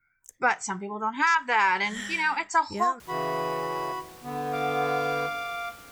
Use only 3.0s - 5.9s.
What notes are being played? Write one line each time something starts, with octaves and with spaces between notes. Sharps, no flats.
C#3 E3 F#4 B5
D3 B3
F5 D6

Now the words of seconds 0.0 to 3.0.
But some people don't have that, and you know, it's a whole Yeah.